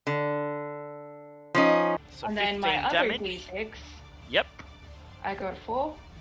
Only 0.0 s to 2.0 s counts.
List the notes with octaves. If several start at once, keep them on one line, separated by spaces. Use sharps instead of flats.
D3
F3 C#4 D#4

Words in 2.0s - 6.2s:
So and then my other d6, Yep. I got 4.